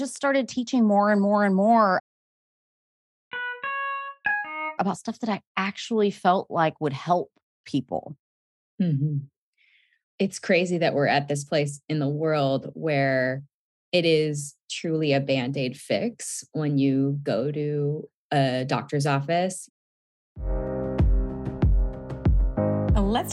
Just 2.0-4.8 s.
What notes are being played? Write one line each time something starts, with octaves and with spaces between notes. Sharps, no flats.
B4
C#5
G#5
D#4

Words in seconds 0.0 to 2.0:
just started teaching more and more and more